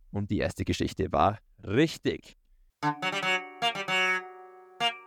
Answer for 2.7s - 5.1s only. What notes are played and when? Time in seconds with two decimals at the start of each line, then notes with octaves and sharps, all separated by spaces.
2.83 D3
3.02 F#3
3.12 G3
3.23 F#3
3.62 A#3
3.75 G3
3.88 F#3
4.80 A#3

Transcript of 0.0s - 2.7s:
Und die erste Geschichte war richtig.